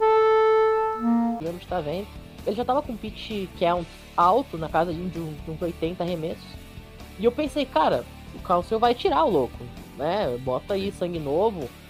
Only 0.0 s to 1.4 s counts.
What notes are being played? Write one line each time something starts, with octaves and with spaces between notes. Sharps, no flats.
A4
A#3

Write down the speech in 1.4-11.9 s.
lembro de estar vendo. Ele já tava com pitch count alto, na casa de, um- um- de uns 80 arremessos. E eu pensei, cara, o Calcio vai tirar o louco, né? Bota aí sangue novo,